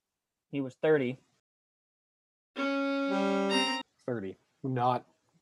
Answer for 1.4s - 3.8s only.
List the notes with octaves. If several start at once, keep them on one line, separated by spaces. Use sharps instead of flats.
C#4
G3
C4 A#5